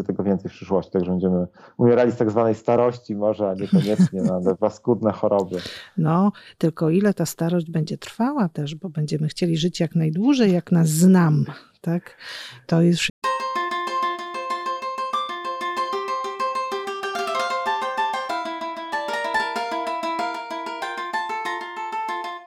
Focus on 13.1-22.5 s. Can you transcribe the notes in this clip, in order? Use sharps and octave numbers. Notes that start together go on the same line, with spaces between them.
C5 A#5
C5
F4
F4
C5 C6
F4
F4
C5
F4 C6
C5
C5
C5
C5 D6
F4
C5
F4
C5 C6
G4
C5
G4
C5
C5
G4
G4
G4 G5
G4 F5
E5
C5 F5
C5
G4 A5
C5 G5
G4 A5
C5 G5
E4 F5
E4
E4
E4
D5 A5
A#4
A#5
E4
A5
A#4
A#4 F5
E4
E4
E4
A#4 F5
A#4
E4
A#4
F4 G5
F4
F4 A5
A4
F4 A#5
F4
A4
A4
F4
F4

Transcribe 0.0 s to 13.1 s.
tego więcej w przyszłości. Także będziemy umierali z tak zwanej starości może, a niekoniecznie na paskudne choroby. No, tylko ile ta starość będzie trwała też, bo będziemy chcieli żyć jak najdłużej, jak nas znam. Tak? To już